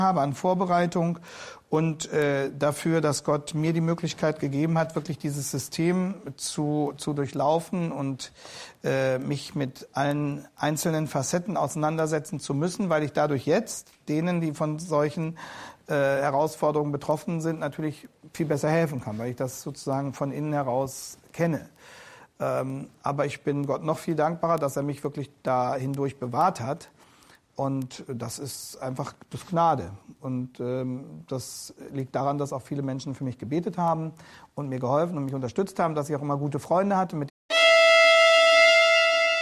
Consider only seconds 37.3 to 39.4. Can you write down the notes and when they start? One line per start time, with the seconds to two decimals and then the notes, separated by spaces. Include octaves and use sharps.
37.51 E5 F5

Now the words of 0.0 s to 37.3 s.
habe an Vorbereitung und äh, dafür, dass Gott mir die Möglichkeit gegeben hat, wirklich dieses System zu, zu durchlaufen und äh, mich mit allen einzelnen Facetten auseinandersetzen zu müssen, weil ich dadurch jetzt denen, die von solchen äh, Herausforderungen betroffen sind, natürlich viel besser helfen kann, weil ich das sozusagen von innen heraus kenne. Ähm, aber ich bin Gott noch viel dankbarer, dass er mich wirklich da hindurch bewahrt hat. Und das ist einfach das Gnade. Und ähm, das liegt daran, dass auch viele Menschen für mich gebetet haben und mir geholfen und mich unterstützt haben, dass ich auch immer gute Freunde hatte, mit